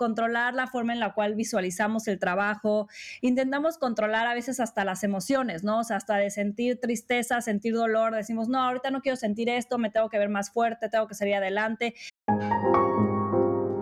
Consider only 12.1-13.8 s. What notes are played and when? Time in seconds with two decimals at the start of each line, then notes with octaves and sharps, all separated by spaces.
12.28 G#2 G#5
12.51 A#5
12.63 G3 C4 F4
12.74 C#6
12.98 G#2
13.32 G3 C4 F4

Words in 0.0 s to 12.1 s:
Controlar la forma en la cual visualizamos el trabajo. Intentamos controlar a veces hasta las emociones, ¿no? O sea, hasta de sentir tristeza, sentir dolor, decimos, no, ahorita no quiero sentir esto, me tengo que ver más fuerte, tengo que salir adelante.